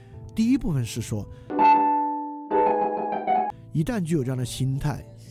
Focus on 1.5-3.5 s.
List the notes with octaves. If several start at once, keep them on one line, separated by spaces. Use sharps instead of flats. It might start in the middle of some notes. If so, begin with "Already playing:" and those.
Already playing: D4 F#4 B4
A5
A5
D#4 G#4 B4 A5
G#5
G#5
G#5
G5
F#5
G#5